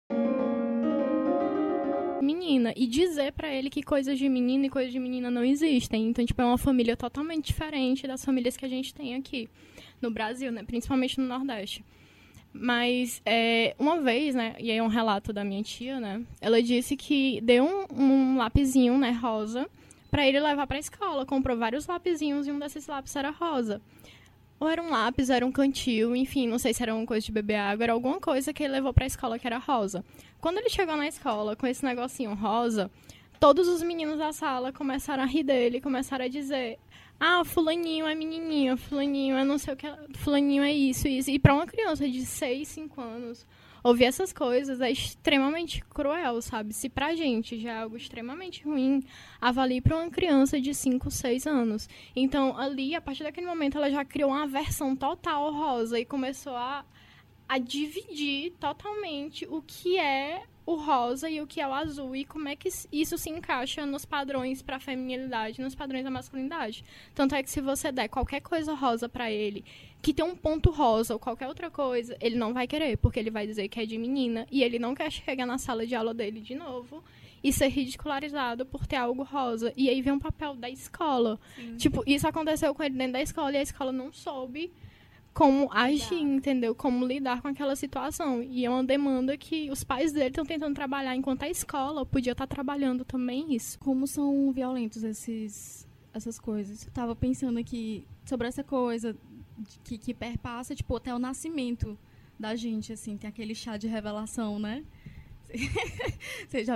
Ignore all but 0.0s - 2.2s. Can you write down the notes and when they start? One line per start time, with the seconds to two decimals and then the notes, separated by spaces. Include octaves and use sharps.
0.10 A#3 C#4
0.25 C4
0.39 A#3 C#4
0.83 D#4
0.90 C#4
0.99 C4 D#4
1.25 C#4 F4
1.40 D#4 G4
1.55 D#4 G4
1.69 C#4 F4
1.84 C#4 F4
1.93 G4
1.98 C#4 F4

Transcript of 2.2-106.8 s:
menina. E dizer para ele que coisas de menino e coisas de menina não existem. Então, tipo, é uma família totalmente diferente das famílias que a gente tem aqui no Brasil, né? Principalmente no Nordeste. Mas é, uma vez, né, e aí é um relato da minha tia, né, ela disse que deu um, um lapisinho, né, rosa, para ele levar para a escola. Comprou vários lapisinhos e um desses lápis era rosa. Ou era um lápis, era um cantil, enfim, não sei se era uma coisa de beber água, era alguma coisa que ele levou para a escola que era rosa. Quando ele chegou na escola com esse negocinho rosa, todos os meninos da sala começaram a rir dele, começaram a dizer: ah, fulaninho é menininho, fulaninho é não sei o que, fulaninho é isso, isso. E para uma criança de 6, 5 anos, ouvir essas coisas é extremamente cruel, sabe? Se pra gente já é algo extremamente ruim, avalie para uma criança de 5, 6 anos. Então, ali, a partir daquele momento, ela já criou uma aversão total rosa e começou a, a dividir totalmente o que é o rosa e o que é o azul e como é que isso se encaixa nos padrões para a feminilidade, nos padrões da masculinidade. Tanto é que se você der qualquer coisa rosa para ele, que tem um ponto rosa ou qualquer outra coisa, ele não vai querer, porque ele vai dizer que é de menina e ele não quer chegar na sala de aula dele de novo e ser ridicularizado por ter algo rosa. E aí vem um papel da escola. Sim. Tipo, isso aconteceu com ele dentro da escola e a escola não soube como agir, entendeu? Como lidar com aquela situação. E é uma demanda que os pais dele estão tentando trabalhar, enquanto a escola podia estar tá trabalhando também isso. Como são violentos esses, essas coisas? Eu tava pensando aqui sobre essa coisa que, que perpassa, tipo, até o nascimento da gente, assim, tem aquele chá de revelação, né? Vocês já